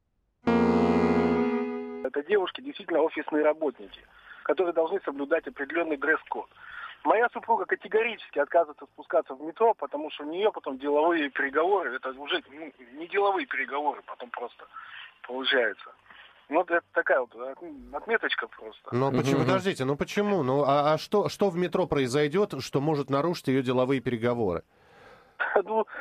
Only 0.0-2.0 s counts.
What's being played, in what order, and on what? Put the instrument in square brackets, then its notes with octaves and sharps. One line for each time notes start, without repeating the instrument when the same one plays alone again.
[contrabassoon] F2 [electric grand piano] A#3 [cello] B3 G#4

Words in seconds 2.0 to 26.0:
это девушки действительно офисные работники, которые должны соблюдать определенный дресс-код. Моя супруга категорически отказывается спускаться в метро, потому что у нее потом деловые переговоры, это уже ну, не деловые переговоры, потом просто получается. Ну, это такая вот отметочка просто. Ну, почему, подождите, ну почему? Ну, а, а что, что в метро произойдет, что может нарушить ее деловые переговоры? Ну,